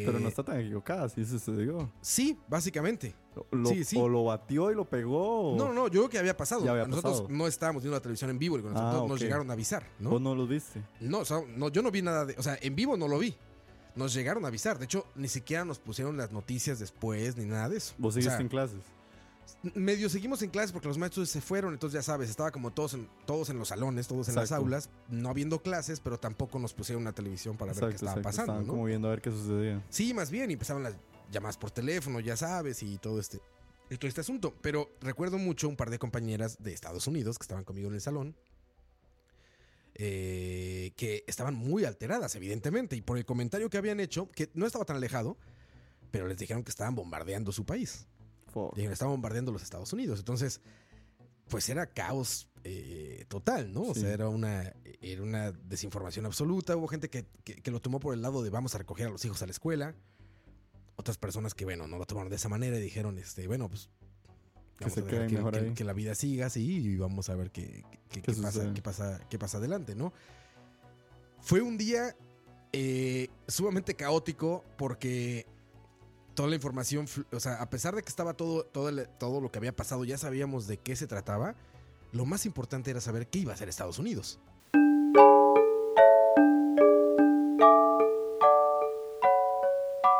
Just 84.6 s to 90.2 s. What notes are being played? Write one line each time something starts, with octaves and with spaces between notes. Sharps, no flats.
D4
G#4 C#5 G#5 B5
A4
C#5 E5 A5
D4
G#4 D5
D4
A4 E5 G#5 D6
A4
D5 F#5 A5 D6
A4
C#5 F#5 B5
C#5
F#5 B5 D6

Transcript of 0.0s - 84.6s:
Pero no está tan equivocada, sí se sucedió. Sí, básicamente. Lo- Sí, sí. O lo batió y lo pegó. No, no, no, yo creo que había pasado. Había nosotros pasado. no estábamos viendo la televisión en vivo y nosotros Ah, nos llegaron a avisar, ¿no? Vos no lo viste. No, o sea, no, yo no vi nada de. O sea, en vivo no lo vi. Nos llegaron a avisar. De hecho, ni siquiera nos pusieron las noticias después ni nada de eso. Vos O seguiste sea, en clases. medio seguimos en clases porque los maestros se fueron, entonces ya sabes, estaba como todos en, todos en los salones, todos en las aulas, no habiendo clases, pero tampoco nos pusieron una televisión para ver qué estaba pasando, Estaban ¿no? como viendo a ver qué sucedía. Sí, más bien, y empezaban las llamadas por teléfono, ya sabes, y todo este, y todo este asunto. Pero recuerdo mucho un par de compañeras de Estados Unidos que estaban conmigo en el salón, eh, que estaban muy alteradas, evidentemente, y por el comentario que habían hecho, que no estaba tan alejado, pero les dijeron que estaban bombardeando su país. Dijeron, estaban bombardeando los Estados Unidos. Entonces, pues era caos eh, total, ¿no? O sea, era una, era una desinformación absoluta. Hubo gente que, que- que lo tomó por el lado de vamos a recoger a los hijos a la escuela. Otras personas que, bueno, no lo tomaron de esa manera y dijeron, este, bueno, pues... Que se mejor ahí. la vida siga así y vamos a ver qué, qué- qué- ¿Qué qué pasa, qué, pasa, qué pasa adelante, ¿no? Fue un día eh, sumamente caótico porque toda la información, o sea, a pesar de que estaba todo, todo, el- todo lo que había pasado, ya sabíamos de qué se trataba, lo más importante era saber qué iba a hacer Estados Unidos.